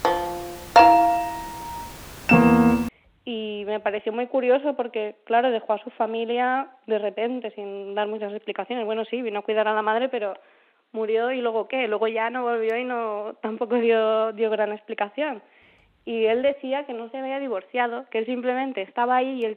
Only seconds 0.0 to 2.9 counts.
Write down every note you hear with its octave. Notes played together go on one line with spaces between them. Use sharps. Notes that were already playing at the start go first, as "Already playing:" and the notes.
F3
E4 F5 A#5 E7
E2 A#3 E7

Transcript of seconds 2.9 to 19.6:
Y me pareció muy curioso porque, claro, dejó a su familia de repente, sin dar muchas explicaciones. Bueno, sí, vino a cuidar a la madre, pero murió y luego qué, luego ya no volvió y no tampoco dio, dio gran explicación. y él decía que no se había divorciado, que él simplemente estaba ahí y el